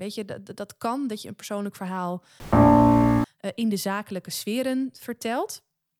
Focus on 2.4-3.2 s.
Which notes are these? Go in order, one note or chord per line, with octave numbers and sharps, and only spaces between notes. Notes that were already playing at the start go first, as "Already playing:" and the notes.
A#1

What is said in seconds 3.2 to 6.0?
uh, in de zakelijke sferen vertelt.